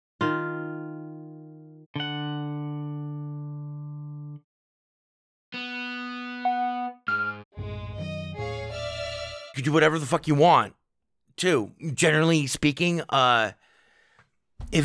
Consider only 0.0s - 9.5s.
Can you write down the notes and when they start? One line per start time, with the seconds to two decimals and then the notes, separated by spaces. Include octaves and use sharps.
0.21 D#3 F4
1.96 D3 F#5
5.54 B3
6.45 F#5
7.08 G#2 F6
7.57 A#1 F#2 A2 G#3
7.98 F#2 D#3 F#3 D#5
8.38 D#1 A2 G#4 C#5 F5
8.73 D5 E5 F6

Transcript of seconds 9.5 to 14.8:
could do whatever the fuck you want, too. Generally speaking, uh, if